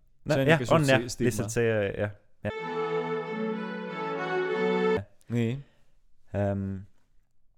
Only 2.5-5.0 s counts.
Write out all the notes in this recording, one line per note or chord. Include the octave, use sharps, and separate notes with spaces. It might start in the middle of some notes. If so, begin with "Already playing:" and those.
Already playing: A4
E3 B3
F#3 A3 C#4 A4
B4
E3 C#4 A4
F#4
F#3 B3 A4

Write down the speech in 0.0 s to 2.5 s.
no see on jah jah, lihtsalt see jah